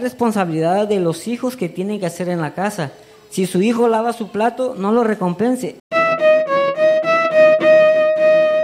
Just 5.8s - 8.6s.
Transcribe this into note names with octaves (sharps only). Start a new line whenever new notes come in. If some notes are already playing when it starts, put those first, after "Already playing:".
E5
D#5
C#5
D#5
E5
D#5
D#5
D#5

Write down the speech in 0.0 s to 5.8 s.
responsabilidad de los hijos que tienen que hacer en la casa. Si su hijo lava su plato, no lo recompense,